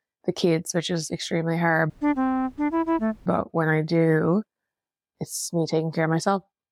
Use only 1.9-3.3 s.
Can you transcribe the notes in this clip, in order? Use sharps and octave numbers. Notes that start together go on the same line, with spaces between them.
D4
C4
D4
E4
E4
A3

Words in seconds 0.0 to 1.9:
the kids, which is extremely hard.